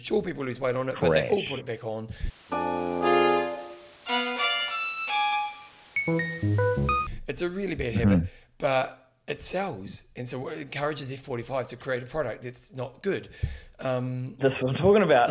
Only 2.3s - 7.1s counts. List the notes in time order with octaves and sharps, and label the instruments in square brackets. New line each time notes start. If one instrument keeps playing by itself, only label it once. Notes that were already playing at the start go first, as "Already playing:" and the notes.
[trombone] F2 [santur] D4 D5 G#5
[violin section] F4 [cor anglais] G#4
[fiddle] B3 F5
D5 F5
E6
G#5 D6
[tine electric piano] C#7
E3
A#6
G#2
B4
C#2
D#6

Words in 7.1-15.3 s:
It's a really bad Mm-hmm. habit, but it sells, and so it encourages F forty five to create a product that's not good. Um, That's what I'm talking about.